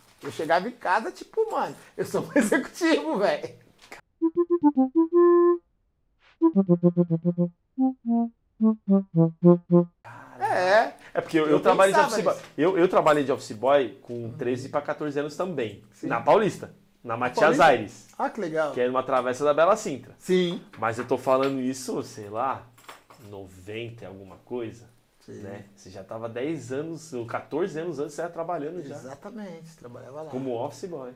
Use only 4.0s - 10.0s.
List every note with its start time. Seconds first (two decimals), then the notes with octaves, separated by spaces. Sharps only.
4.22 E4
4.36 F4
4.50 F4
4.63 D4
4.77 C4
4.95 E4
5.13 F4
6.41 E4
6.55 G3
6.68 F3
6.82 F3
6.96 F3
7.09 E3
7.24 F3
7.37 F3
7.78 C4
8.06 A#3
8.60 A3
8.88 G3
9.14 E3
9.43 F3
9.70 F3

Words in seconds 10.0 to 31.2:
É. É porque eu, Eu eu trabalhei de office boy. Eu, eu trabalhei de office boy com 13 para 14 anos também. Sim. Na Paulista. Na Matias Paulista? Aires. Ah, que legal. Que é uma travessa da Bela Sintra. Sim. Mas eu tô falando isso, sei lá, 90 e alguma coisa. Sim. Né? Você já tava 10 anos, ou 14 anos antes, você ia trabalhando já. Exatamente, trabalhava lá. Como office boy.